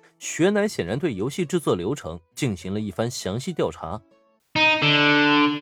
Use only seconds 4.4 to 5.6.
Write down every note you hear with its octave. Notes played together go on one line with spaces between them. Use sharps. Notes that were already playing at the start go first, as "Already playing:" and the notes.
D#4
D3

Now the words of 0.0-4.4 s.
雪乃显然对游戏制作流程进行了一番详细调查。